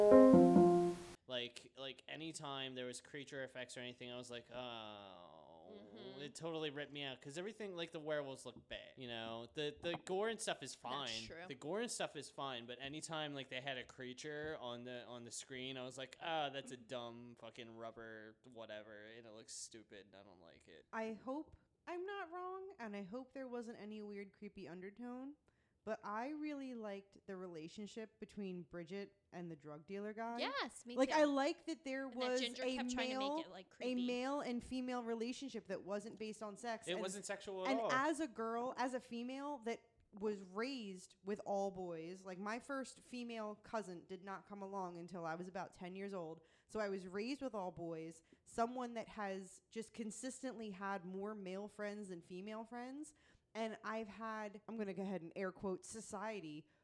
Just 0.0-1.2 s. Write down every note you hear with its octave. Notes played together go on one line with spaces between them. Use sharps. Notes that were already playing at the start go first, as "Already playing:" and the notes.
Already playing: G#3
C4
F3
F3